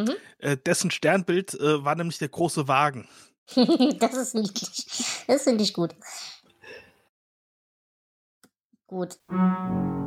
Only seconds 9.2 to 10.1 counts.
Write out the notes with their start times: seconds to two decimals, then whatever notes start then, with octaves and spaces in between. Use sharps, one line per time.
9.30 F#3
9.67 F#1